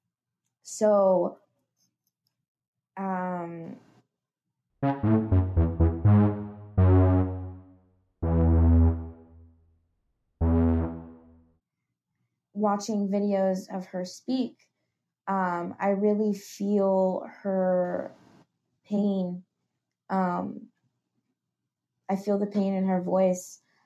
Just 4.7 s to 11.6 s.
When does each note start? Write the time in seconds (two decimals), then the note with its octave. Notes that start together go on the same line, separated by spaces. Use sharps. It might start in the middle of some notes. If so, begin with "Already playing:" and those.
4.83 C#3
5.03 G#2
5.07 A2
5.31 F#2
5.56 E2
5.80 E2
6.05 G#2
6.77 F#2
8.22 E2
10.41 E2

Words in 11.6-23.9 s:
watching videos of her speak, um, I really feel her pain. Um, I feel the pain in her voice.